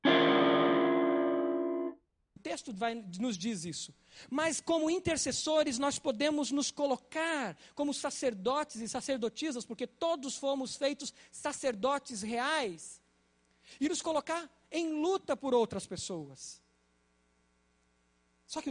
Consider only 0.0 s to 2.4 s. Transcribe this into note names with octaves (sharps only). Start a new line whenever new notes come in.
C#4 D4 E4 F4 A#4 D5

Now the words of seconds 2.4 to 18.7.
texto vai, nos diz isso. Mas, como intercessores, nós podemos nos colocar como sacerdotes e sacerdotisas, porque todos fomos feitos sacerdotes reais, e nos colocar em luta por outras pessoas. Só que